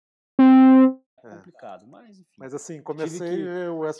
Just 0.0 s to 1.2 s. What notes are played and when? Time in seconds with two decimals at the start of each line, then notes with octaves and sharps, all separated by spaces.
0.39 C4